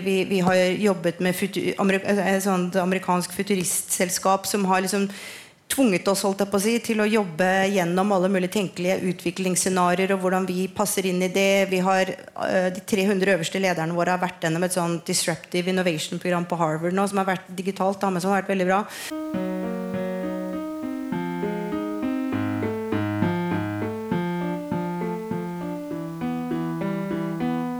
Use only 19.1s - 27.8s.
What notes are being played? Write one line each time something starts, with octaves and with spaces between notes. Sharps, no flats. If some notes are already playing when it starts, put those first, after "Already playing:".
Already playing: D#4
F#3
A#3
F#3
D#4
D#4
C4
F3
G#3
D#4
C4
G#2
A3
G#2
F3
G#2
A3
F3
D4
F3
A3
F3
D4
E3
B3
E3
G3
E3
B3